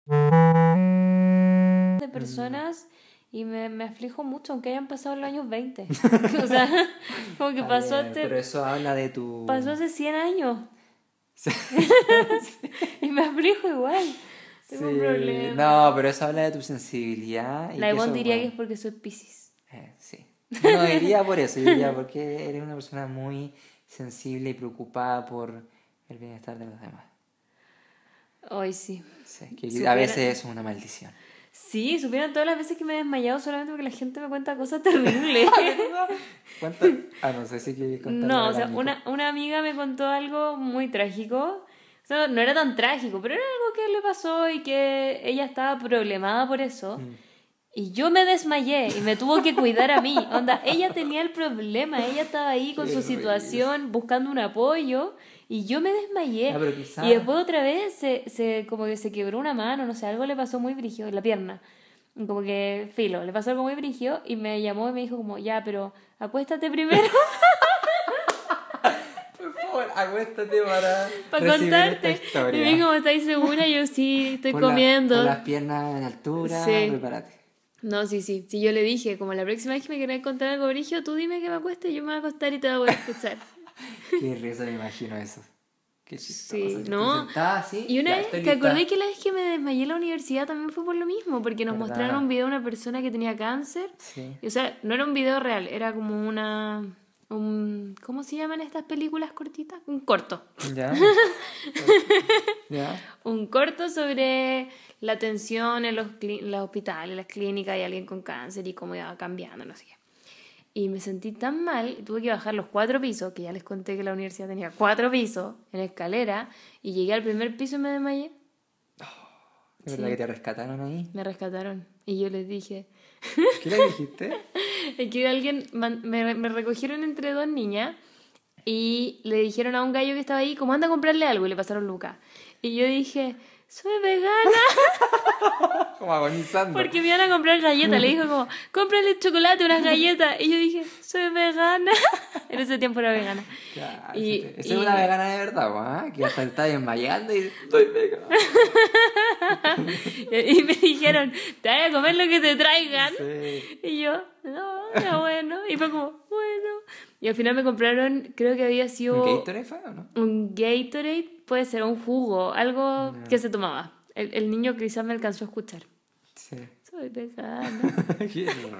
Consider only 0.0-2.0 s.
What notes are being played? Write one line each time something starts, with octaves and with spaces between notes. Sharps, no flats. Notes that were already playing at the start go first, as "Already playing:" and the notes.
D3
E3
E3
F#3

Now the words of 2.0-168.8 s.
de personas y me, me aflijo mucho, aunque hayan pasado los años 20. o sea, como que pasó, este- Pero eso habla de tu... pasó hace 100 años. y me aflijo igual. Tengo un problema. No, pero eso habla de tu sensibilidad. y La Ivonne diría que es porque soy Pisces. eh, sí. No diría por eso, diría porque eres una persona muy sensible y preocupada por el bienestar de los demás. Hoy sí. Sí, que Supiera- a veces es una maldición. Sí, supieron todas las veces que me he desmayado solamente porque la gente me cuenta cosas terribles. ¿Cuánto? Ah, no sé si quieres contar. No, o sea, una, una amiga me contó algo muy trágico. O sea, no era tan trágico, pero era algo que le pasó y que ella estaba problemada por eso. Y yo me desmayé y me tuvo que cuidar a mí. Onda, ella tenía el problema, ella estaba ahí con Qué su horrible. situación buscando un apoyo y yo me desmayé. Quizá- Y después otra vez se, se, como que se quebró una mano, no sé, algo le pasó muy brígido la pierna. Como que, filo, le pasó algo muy brígido y me llamó y me dijo como, ya, pero acuéstate primero. Por favor, acuéstate para. contarte. esta. Y me dijo, ¿estáis segura? Yo, sí, estoy la- comiendo. pon las piernas en altura, Sí. prepárate. No, sí, sí. Sí, yo le dije, como la próxima vez que me quieras contar algo brigio, tú dime que me acueste y yo me voy a acostar y te voy a escuchar. Qué risa me imagino eso. Qué chistoso. Sí, ¿no? así, Y una vez, ¿te acordé que la vez que me desmayé en la universidad también fue por lo mismo? Porque nos ¿Verdad? mostraron un video de una persona que tenía cáncer. Sí. Y, o sea, no era un video real, era como una... Un, ¿Cómo se llaman estas películas cortitas? Un corto. ¿Ya? ¿Ya? un corto sobre la atención en los, cli- en los hospitales, en las clínicas y alguien con cáncer y cómo iba cambiando, no sé qué. Y me sentí tan mal, tuve que bajar los cuatro pisos, que ya les conté que la universidad tenía cuatro pisos en escalera, y llegué al primer piso y me desmayé. ¿Es verdad que te rescataron ahí? Me rescataron. Y yo les dije, ¿Qué le dijiste? que alguien me, me recogieron entre dos niñas y le dijeron a un gallo que estaba ahí, como anda a comprarle algo, y le pasaron Lucas. Y yo dije, soy vegana. Como agonizando. Porque me iban a comprar galletas. Le dijo como, cómprale chocolate, unas galletas. Y yo dije, soy vegana. en ese tiempo era vegana. Ya, Y- esa es y- una vegana de verdad, ¿ah? Que hasta está desmayando y estoy vegana. Y me dijeron, te vas a comer lo que te traigan. Sí. Y yo, no, era bueno. Y fue como, bueno. Y al final me compraron, creo que había sido ¿Un Gatorade fue o no? un Gatorade, puede ser un jugo, algo que se tomaba. El, el niño quizás me alcanzó a escuchar. Sí. Soy vegana.